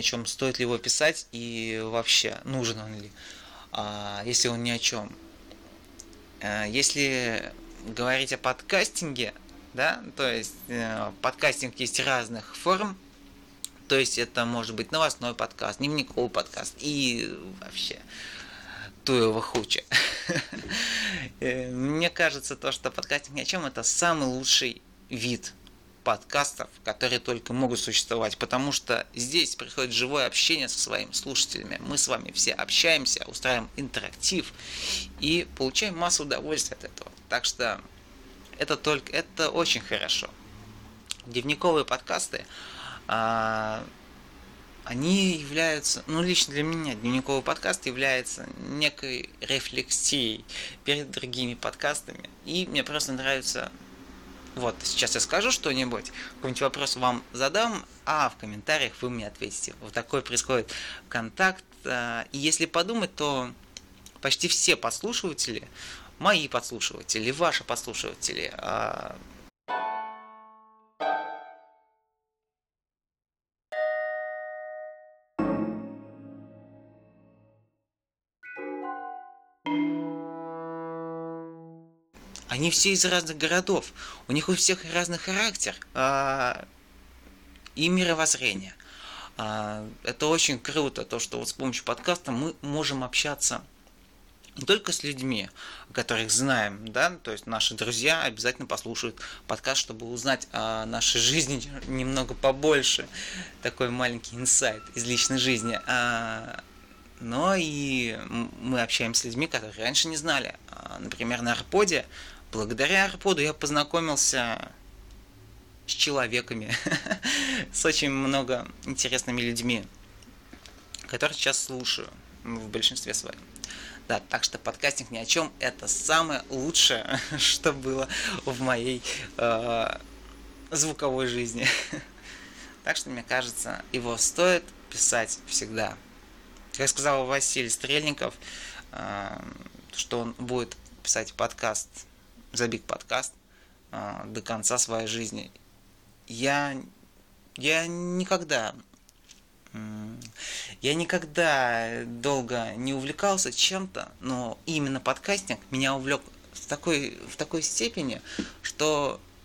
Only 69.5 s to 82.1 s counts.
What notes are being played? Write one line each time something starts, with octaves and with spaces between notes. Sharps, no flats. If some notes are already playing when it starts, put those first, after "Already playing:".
A3 B4 F#5 A5
A4 E5 F#5 G5
D#5 F#5 A#6
G#1 A2 F3 C#4 D#4 E7
F#6 B6 C#7 D#7
D4 F#4 A#4 C5 G#5 B6
F#5 G5 C6 F#6
E3 D4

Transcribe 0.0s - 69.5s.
чем, стоит ли его писать и вообще нужен он ли, а, если он ни о чем. Э, если говорить о подкастинге, да, то есть подкастинг есть разных форм, то есть это может быть новостной подкаст, дневниковый подкаст и вообще туева хуча. Мне кажется, то, что подкастинг ни о чем, это самый лучший вид подкастов, которые только могут существовать, потому что здесь приходит живое общение со своими слушателями. Мы с вами все общаемся, устраиваем интерактив и получаем массу удовольствия от этого. Так что это только это очень хорошо. Дневниковые подкасты, а, они являются, ну лично для меня дневниковый подкаст является некой рефлексией перед другими подкастами. И мне просто нравится вот, сейчас я скажу что-нибудь, какой-нибудь вопрос вам задам, а в комментариях вы мне ответите. Вот такой происходит контакт. А, и если подумать, то почти все подслушиватели, мои подслушиватели, ваши подслушиватели, а,